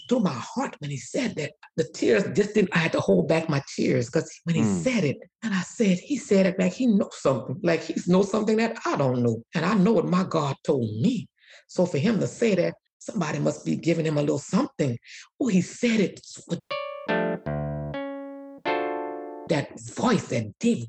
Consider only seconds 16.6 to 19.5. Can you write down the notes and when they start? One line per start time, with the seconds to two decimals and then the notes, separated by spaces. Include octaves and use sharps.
16.71 C#5 D5
17.09 F3 G3 A3 D4
17.46 D2
17.94 C#4
18.66 D4 F4 F#4 A4 C5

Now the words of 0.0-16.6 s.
through my heart when he said that. The tears just didn't, I had to hold back my tears because when he mm. said it, and I said, he said it like he knows something, like he knows something that I don't know. And I know what my God told me. So for him to say that, somebody must be giving him a little something. Oh, he said it with